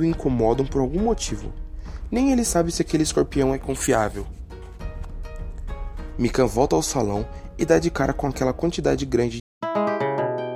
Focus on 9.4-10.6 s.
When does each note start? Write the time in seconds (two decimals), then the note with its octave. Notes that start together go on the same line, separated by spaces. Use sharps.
9.62 E4
9.75 G#3
9.87 G4
10.00 C#3
10.18 B2
10.38 G5